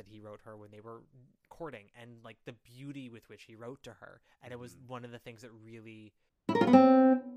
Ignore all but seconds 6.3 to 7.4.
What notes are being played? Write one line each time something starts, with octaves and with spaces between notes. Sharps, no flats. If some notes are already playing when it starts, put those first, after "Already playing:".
E4
A#4
F4
B3
C4